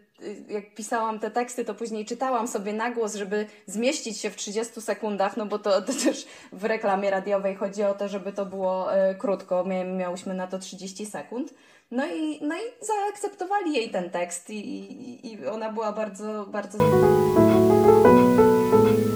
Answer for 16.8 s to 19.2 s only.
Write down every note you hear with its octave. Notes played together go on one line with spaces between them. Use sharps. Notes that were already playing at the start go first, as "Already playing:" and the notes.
Already playing: G#2 D#3 A3 B4
F#4
G#4
A2 F#3 A3 E4
F#4
G#4
G#4
A4
B2 F#3 B3 B4
A4
A2 G#3 B3 A4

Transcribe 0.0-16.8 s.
jak pisałam te teksty, to później czytałam sobie na głos, żeby zmieścić się w 30 sekundach, no bo to, to też w reklamie radiowej chodzi o to, żeby to było e, krótko. Miałyśmy na to 30 sekund. No i, no i zaakceptowali jej ten tekst i, i, i ona była bardzo, bardzo